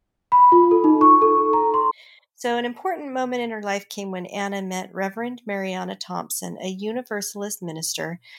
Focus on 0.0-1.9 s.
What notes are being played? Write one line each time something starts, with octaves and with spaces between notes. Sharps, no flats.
B5
F4
A4
D#4
C#6
A4
A#5
C6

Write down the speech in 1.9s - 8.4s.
So, an important moment in her life came when Anna met Reverend Mariana Thompson, a Universalist minister